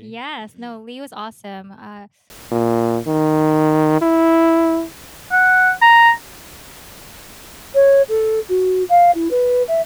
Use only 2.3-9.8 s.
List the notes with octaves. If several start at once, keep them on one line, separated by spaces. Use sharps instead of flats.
A#2
D#3
E4
F#5
A#5
C#5
A4
F#4
F5
E4
B4
E5